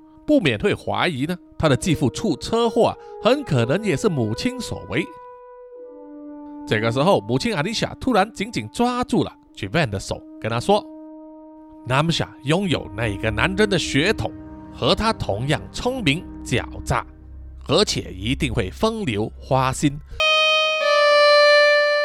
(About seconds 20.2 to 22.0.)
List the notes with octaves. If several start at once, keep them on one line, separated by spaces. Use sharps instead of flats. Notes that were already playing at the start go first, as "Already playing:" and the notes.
Already playing: D#5
D5